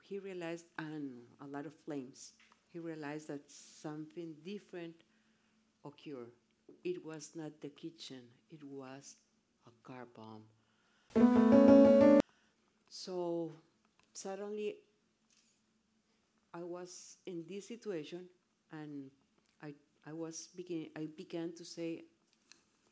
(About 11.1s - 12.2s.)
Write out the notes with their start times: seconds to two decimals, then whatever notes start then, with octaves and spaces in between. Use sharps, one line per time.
11.16 A3
11.20 B3
11.36 A3
11.52 C#4
11.68 C#4
11.85 C#4
12.01 D4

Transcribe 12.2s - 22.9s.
So suddenly I was in this situation and I, I was begin, I began to say,